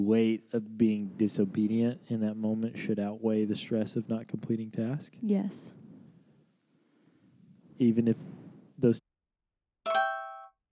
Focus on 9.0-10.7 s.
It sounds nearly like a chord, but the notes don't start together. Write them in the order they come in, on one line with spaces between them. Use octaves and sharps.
E5 C#6 G5